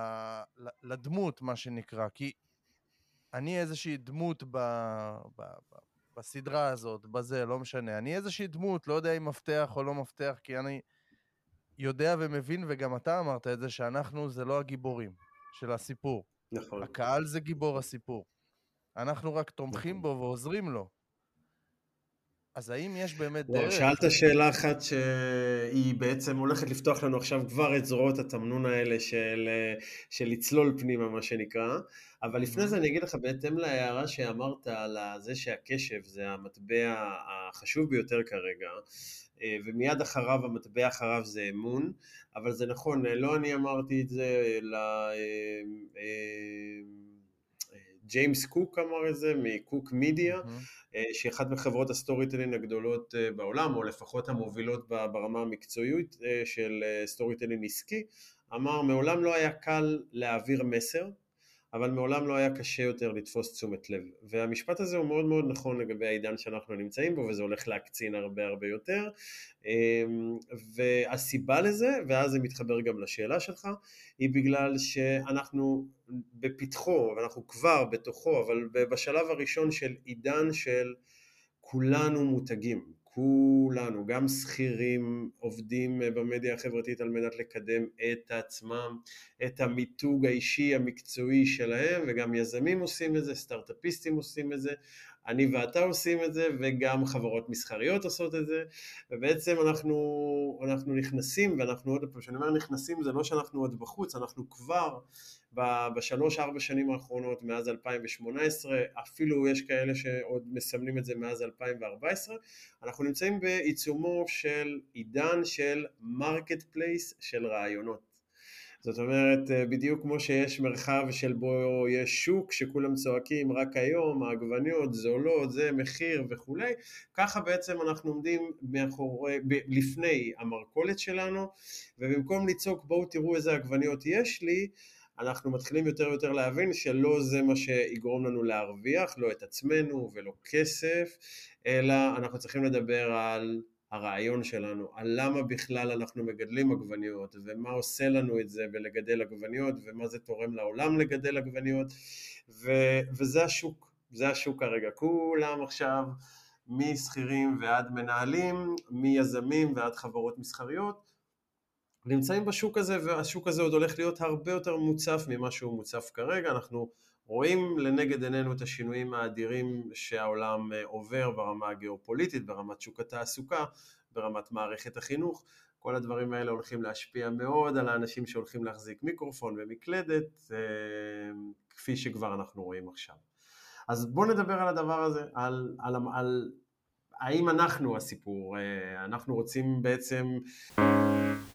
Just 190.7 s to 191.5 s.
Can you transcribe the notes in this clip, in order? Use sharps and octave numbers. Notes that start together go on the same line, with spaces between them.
G#2 C#4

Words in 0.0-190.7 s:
לדמות, מה שנקרא, כי אני איזושהי דמות ב, ב, ב, בסדרה הזאת, בזה, לא משנה. אני איזושהי דמות, לא יודע אם מפתח או לא מפתח, כי אני יודע ומבין, וגם אתה אמרת את זה, שאנחנו זה לא הגיבורים של הסיפור. נכון. הקהל זה גיבור הסיפור. אנחנו רק תומכים נכון. בו ועוזרים לו. אז האם יש באמת דרך... שאלת שאלה אחת שהיא בעצם הולכת לפתוח לנו עכשיו כבר את זרועות התמנון האלה של, של לצלול פנימה, מה שנקרא, אבל לפני. זה אני אגיד לך, בהתאם להערה שאמרת על זה שהקשב זה המטבע החשוב ביותר כרגע, אה, ומיד אחריו, המטבע אחריו זה אמון, אבל זה נכון, לא אני אמרתי את זה, אלא... אה, אה, ג'יימס קוק אמר את זה, מקוק מידיה, mm-hmm. שהיא אחת מחברות ה storytelling הגדולות אה, בעולם, או לפחות המובילות ברמה המקצועית אה, של storytelling עסקי, אמר מעולם לא היה קל להעביר מסר, אבל מעולם לא היה קשה יותר לתפוס תשומת לב. והמשפט הזה הוא מאוד מאוד נכון לגבי העידן שאנחנו נמצאים בו, וזה הולך להקצין הרבה הרבה יותר. אמ, והסיבה לזה, ואז זה מתחבר גם לשאלה שלך, היא בגלל שאנחנו בפתחו, ואנחנו כבר בתוכו, אבל בשלב הראשון של עידן של כולנו מותגים. כולנו, גם שכירים עובדים במדיה החברתית על מנת לקדם את עצמם, את המיתוג האישי המקצועי שלהם, וגם יזמים עושים את זה, סטארט-אפיסטים עושים את זה. אני ואתה עושים את זה, וגם חברות מסחריות עושות את זה, ובעצם אנחנו, אנחנו נכנסים, ואנחנו עוד פעם, כשאני אומר נכנסים, זה לא שאנחנו עוד בחוץ, אנחנו כבר בשלוש-ארבע שנים האחרונות, מאז 2018, אפילו יש כאלה שעוד מסמנים את זה מאז 2014, אנחנו נמצאים בעיצומו של עידן של marketplace של רעיונות. זאת אומרת, אה, בדיוק כמו שיש מרחב של בו יש שוק שכולם צועקים רק היום, העגבניות זולות, זה מחיר וכולי, ככה בעצם אנחנו עומדים מאחורי, לפני המרכולת שלנו, ובמקום לצעוק בואו תראו איזה עגבניות יש לי, אנחנו מתחילים יותר ויותר להבין שלא זה מה שיגרום לנו להרוויח, לא את עצמנו ולא כסף, אלא אנחנו צריכים לדבר על הרעיון שלנו, על למה בכלל אנחנו מגדלים עגבניות ומה עושה לנו את זה בלגדל עגבניות ומה זה תורם לעולם לגדל עגבניות ו, וזה השוק, זה השוק כרגע, כולם עכשיו משכירים ועד מנהלים, מיזמים ועד חברות מסחריות נמצאים בשוק הזה והשוק הזה עוד הולך להיות הרבה יותר מוצף ממה שהוא מוצף כרגע, אנחנו רואים לנגד עינינו את השינויים האדירים שהעולם אה, עובר ברמה הגיאופוליטית, ברמת שוק התעסוקה, ברמת מערכת החינוך, כל הדברים האלה הולכים להשפיע מאוד על האנשים שהולכים להחזיק מיקרופון ומקלדת, אה, כפי שכבר אנחנו רואים עכשיו. אז בואו נדבר על הדבר הזה, על, על, על האם אנחנו הסיפור, אה, אנחנו רוצים בעצם